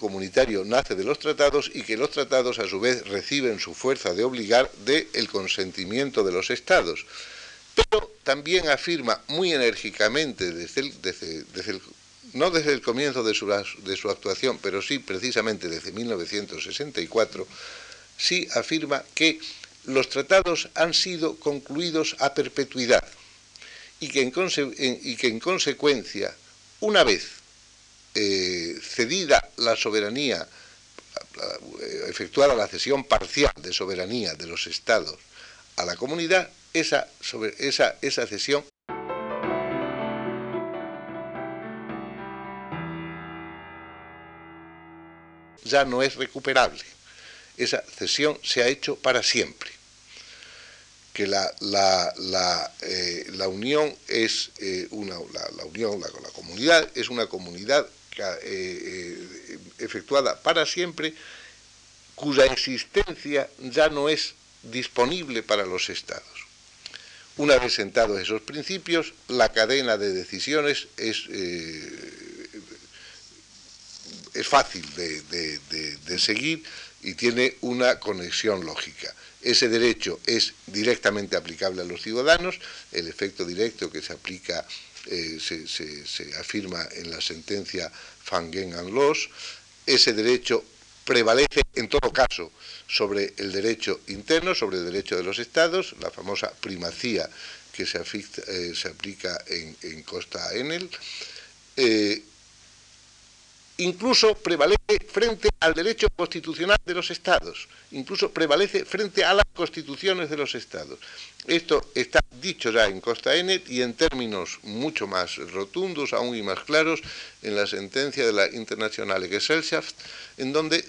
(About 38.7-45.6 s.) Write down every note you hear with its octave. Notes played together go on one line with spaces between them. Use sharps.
C2 F#4 A4
A4 C5
A3
B4 D5
C2 F#4
E4
C3 E4
D4
A3 D4
F#3
F#3 E4
D4 F#4
C2
D4
C2
E4
C2 E4 G4
A3
C2
G3
G3
E2